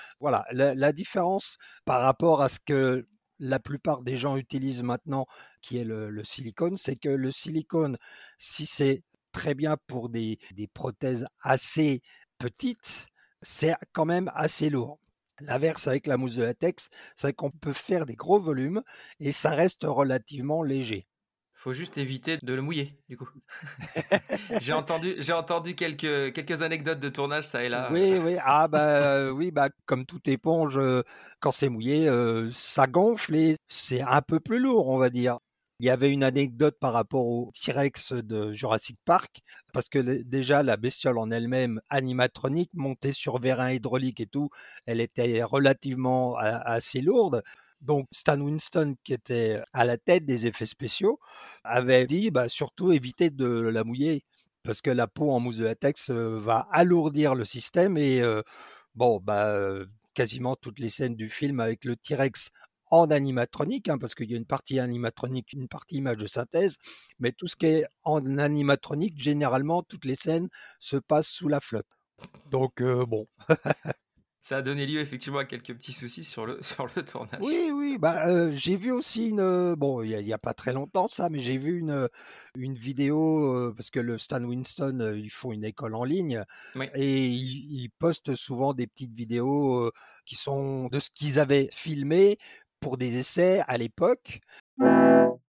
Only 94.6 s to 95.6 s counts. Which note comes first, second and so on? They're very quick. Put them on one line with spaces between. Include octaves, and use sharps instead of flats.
C4 B2 A3 E3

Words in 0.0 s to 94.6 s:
Voilà, la différence par rapport à ce que la plupart des gens utilisent maintenant, qui est le, silicone, c'est que le silicone, si c'est très bien pour des, des prothèses assez petites, c'est quand même assez lourd. L'inverse avec la mousse de latex, c'est qu'on peut faire des gros volumes et ça reste relativement léger. Faut juste éviter de le mouiller, du coup. j'ai entendu, j'ai entendu quelques, quelques anecdotes de tournage, ça et là. Oui, oui, ah bah euh, oui, bah comme toute éponge, euh, quand c'est mouillé, euh, ça gonfle et c'est un peu plus lourd, on va dire. Il y avait une anecdote par rapport au T-Rex de Jurassic Park, parce que déjà la bestiole en elle-même, animatronique, montée sur vérin hydraulique et tout, elle était relativement assez lourde. Donc Stan Winston, qui était à la tête des effets spéciaux, avait dit bah, surtout éviter de la mouiller parce que la peau en mousse de latex euh, va alourdir le système et euh, bon bah quasiment toutes les scènes du film avec le T-Rex en animatronique, hein, parce qu'il y a une partie animatronique, une partie image de synthèse, mais tout ce qui est en animatronique, généralement, toutes les scènes se passent sous la flotte. Donc, euh, bon. Ça a donné lieu effectivement à quelques petits soucis sur le, sur le tournage. Oui, oui, bah, euh, j'ai vu aussi une, euh, bon, il y, a pas très longtemps ça, mais j'ai vu une, une vidéo, euh, parce que le Stan Winston, ils font une école en ligne, et ils, postent souvent des petites vidéos qui sont de ce qu'ils avaient filmé pour des essais à l'époque,